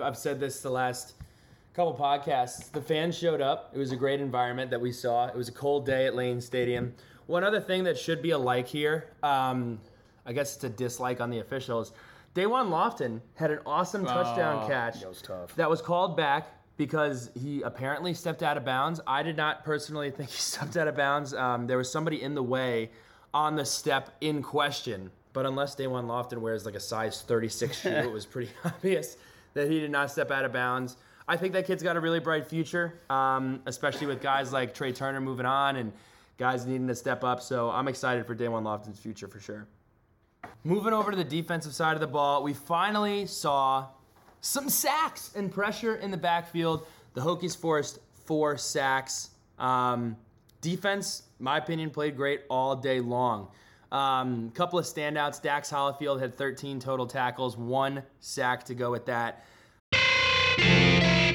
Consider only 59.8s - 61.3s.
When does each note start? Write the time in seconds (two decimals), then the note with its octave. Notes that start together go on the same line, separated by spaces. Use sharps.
59.93 B4 C5
60.59 C2 F3 F4 A4
61.01 F4 E5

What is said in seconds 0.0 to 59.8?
I've said this the last couple podcasts. The fans showed up. It was a great environment that we saw. It was a cold day at Lane Stadium. One other thing that should be a like here, um, I guess it's a dislike on the officials. Da'Wain Lofton had an awesome touchdown Oh, catch that was tough. that was called back because he apparently stepped out of bounds. I did not personally think he stepped out of bounds. Um, there was somebody in the way on the step in question. But unless Da'Wain Lofton wears like a size 36 shoe, it was pretty obvious that he did not step out of bounds. I think that kid's got a really bright future, um, especially with guys like Trey Turner moving on and guys needing to step up. So I'm excited for Da'Wain Lofton's future for sure. Moving over to the defensive side of the ball, we finally saw some sacks and pressure in the backfield. The Hokies forced four sacks. Um, defense, my opinion, played great all day long. Um, couple of standouts. Dax Hollifield had 13 total tackles, one sack to go with that.